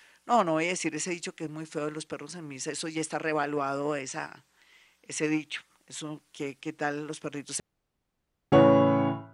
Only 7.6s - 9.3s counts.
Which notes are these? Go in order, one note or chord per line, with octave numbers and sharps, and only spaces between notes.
A2 C#3 E3 C#5 F#5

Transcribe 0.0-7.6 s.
no, no voy a decir ese dicho que es muy feo de los perros en misa, eso ya está revaluado esa, ese dicho, eso, ¿qué, qué tal los perritos?